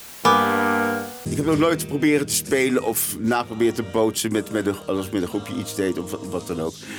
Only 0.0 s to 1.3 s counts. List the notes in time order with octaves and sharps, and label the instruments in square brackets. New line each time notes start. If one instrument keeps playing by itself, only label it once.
[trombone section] G2 [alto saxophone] A#3 [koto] B3 [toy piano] G#5 D6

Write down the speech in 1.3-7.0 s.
Ik heb nog nooit proberen te spelen of na proberen te bootsen met, met, een, als met een groepje iets deed of wat, dan ook.